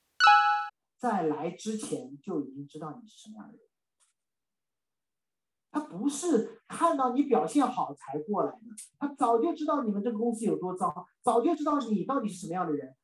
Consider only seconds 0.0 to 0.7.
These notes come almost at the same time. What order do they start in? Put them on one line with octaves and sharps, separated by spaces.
F#6 E6 G#5